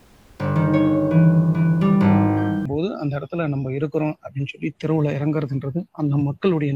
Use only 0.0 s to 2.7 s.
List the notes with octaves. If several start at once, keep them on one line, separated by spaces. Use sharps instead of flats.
G1
D#3
C#5
E3
E3
G3
G#1
G6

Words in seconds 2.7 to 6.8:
போது அந்த இடத்துல நம்ம இருக்கிறோம் அப்படின்னு சொல்லி தெருவில் இறங்குறதுன்றது அந்த மக்களுடைய